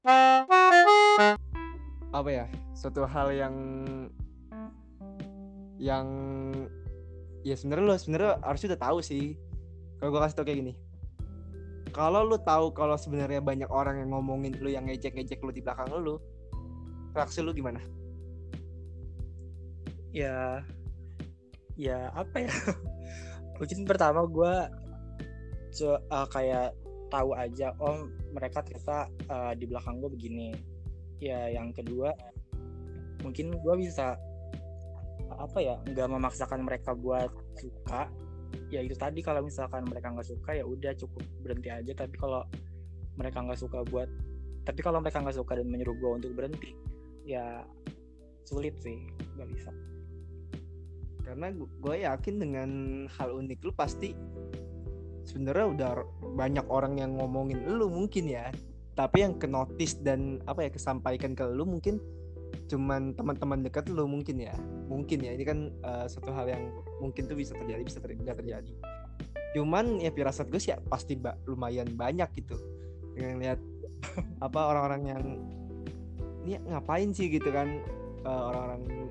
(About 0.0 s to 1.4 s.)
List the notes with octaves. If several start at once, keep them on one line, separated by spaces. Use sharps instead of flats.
C4
F#4
F4
G#4
G#3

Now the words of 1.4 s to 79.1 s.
apa ya suatu hal yang yang ya sebenarnya lo sebenarnya harus udah tahu sih. Kalau gue kasih tau kayak gini kalau lu tahu kalau sebenarnya banyak orang yang ngomongin lu yang ngejek-ngejek lu di belakang lu reaksi lu gimana ya ya apa ya? Mungkin pertama gue uh, kayak tahu aja oh mereka ternyata uh, di belakang gue begini. Ya yang kedua mungkin gue bisa apa ya nggak memaksakan mereka buat suka. Ya itu tadi kalau misalkan mereka nggak suka ya udah cukup berhenti aja. Tapi kalau mereka nggak suka buat tapi kalau mereka nggak suka dan menyuruh gue untuk berhenti ya sulit sih nggak bisa karena gue yakin dengan hal unik lu pasti sebenarnya udah banyak orang yang ngomongin lu mungkin ya. Tapi yang ke notice dan apa ya kesampaikan ke lu mungkin cuman teman-teman dekat lu mungkin ya. Mungkin ya ini kan uh, satu hal yang mungkin tuh bisa terjadi bisa ter gak terjadi. Cuman ya firasat gue sih ya pasti ba lumayan banyak gitu. Dengan lihat apa orang-orang yang ini ngapain sih? gitu kan uh, orang-orang